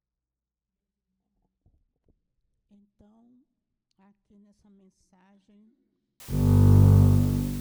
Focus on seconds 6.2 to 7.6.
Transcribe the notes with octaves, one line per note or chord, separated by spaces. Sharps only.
G1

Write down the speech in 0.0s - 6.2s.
Então, aqui nessa mensagem